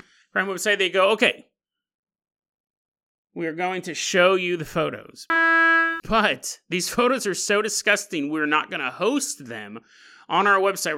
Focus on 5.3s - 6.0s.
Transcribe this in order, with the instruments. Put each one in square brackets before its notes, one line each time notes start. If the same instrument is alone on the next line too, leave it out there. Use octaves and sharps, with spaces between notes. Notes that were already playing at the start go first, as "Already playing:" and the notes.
Already playing: [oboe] E4